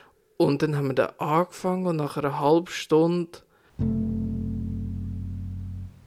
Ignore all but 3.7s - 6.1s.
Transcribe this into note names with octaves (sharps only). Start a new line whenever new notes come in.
F#1 C3 A3